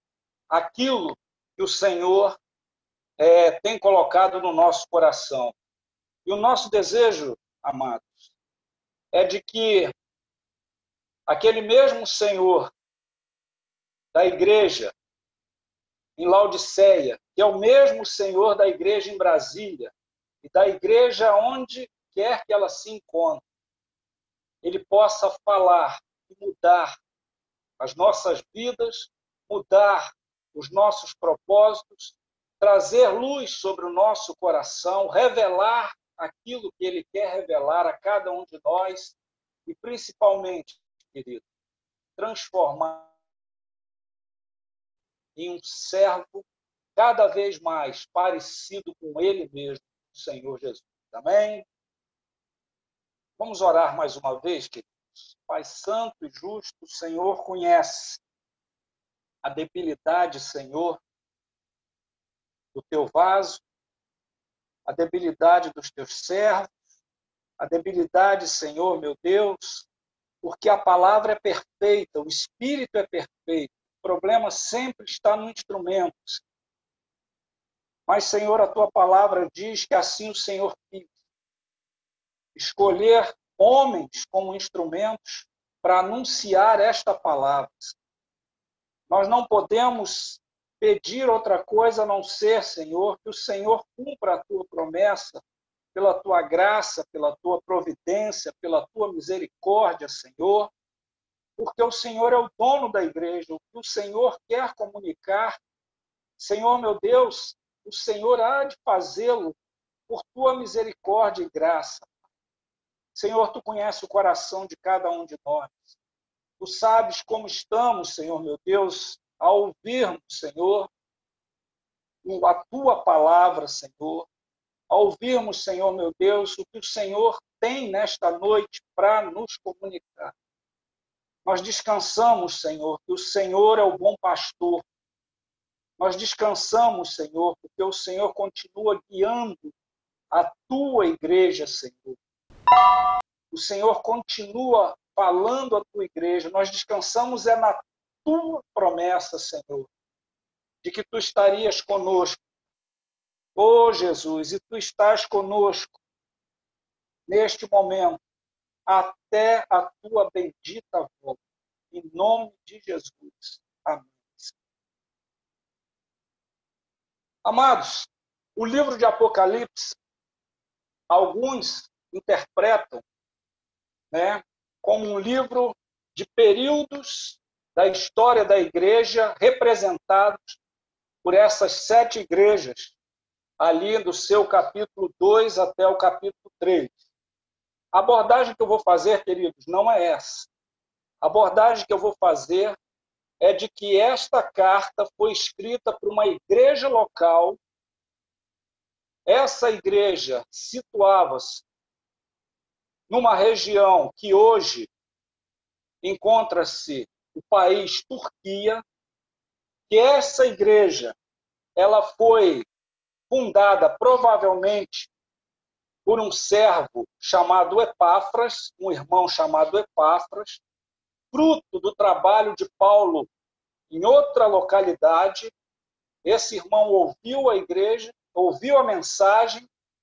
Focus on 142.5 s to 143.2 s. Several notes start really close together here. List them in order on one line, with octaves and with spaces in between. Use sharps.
B5 F#5 D6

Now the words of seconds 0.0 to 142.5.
aquilo que o Senhor é, tem colocado no nosso coração. E o nosso desejo, amados, é de que aquele mesmo Senhor da igreja em Laodiceia, que é o mesmo Senhor da igreja em Brasília e da igreja onde quer que ela se encontre, ele possa falar e mudar as nossas vidas, mudar os nossos propósitos, trazer luz sobre o nosso coração, revelar aquilo que ele quer revelar a cada um de nós e, principalmente, querido, transformar em um servo cada vez mais parecido com ele mesmo, o Senhor Jesus. Amém? Vamos orar mais uma vez, queridos. Pai Santo e Justo, o Senhor conhece a debilidade, Senhor, do teu vaso, a debilidade dos teus servos, a debilidade, Senhor, meu Deus, porque a palavra é perfeita, o espírito é perfeito. O problema sempre está no instrumento. Mas, Senhor, a tua palavra diz que assim o Senhor quis escolher homens como instrumentos para anunciar esta palavra. Nós não podemos pedir outra coisa a não ser, Senhor, que o Senhor cumpra a tua promessa, pela tua graça, pela tua providência, pela tua misericórdia, Senhor, porque o Senhor é o dono da igreja, o que o Senhor quer comunicar, Senhor meu Deus, o Senhor há de fazê-lo por tua misericórdia e graça. Senhor, tu conheces o coração de cada um de nós. Tu sabes como estamos, Senhor meu Deus, ao ouvirmos, Senhor, a tua palavra, Senhor, ao ouvirmos, Senhor meu Deus, o que o Senhor tem nesta noite para nos comunicar. Nós descansamos, Senhor, que o Senhor é o bom pastor. Nós descansamos, Senhor, porque o Senhor continua guiando a tua igreja, Senhor.